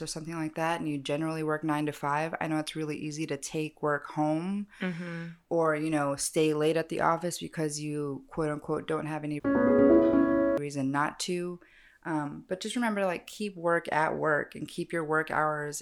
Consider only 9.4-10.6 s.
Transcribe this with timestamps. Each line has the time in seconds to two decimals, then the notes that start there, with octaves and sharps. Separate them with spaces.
9.44 C#4
9.55 B3
9.67 G#4
9.78 C#4
9.89 E4
10.13 C#4